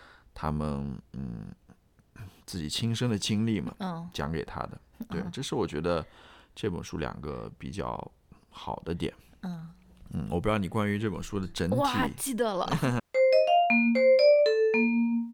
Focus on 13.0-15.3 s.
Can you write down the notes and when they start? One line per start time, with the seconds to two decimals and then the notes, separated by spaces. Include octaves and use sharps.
13.14 C5
13.33 D#5
13.47 F5
13.70 A#3
13.95 C5
14.19 D5
14.46 A4
14.74 A#3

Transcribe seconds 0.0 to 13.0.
他们嗯自己亲身的经历嘛，嗯讲给他的。对，这是我觉得这本书两个比较好的点。嗯，嗯，我不知道你关于这本书的整体哇，体记得了，